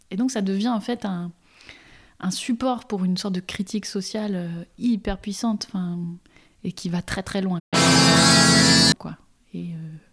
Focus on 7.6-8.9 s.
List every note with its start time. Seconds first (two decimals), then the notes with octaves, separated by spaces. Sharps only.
7.73 F2 C#3 E3 A3 C4
8.14 C#4
8.55 D4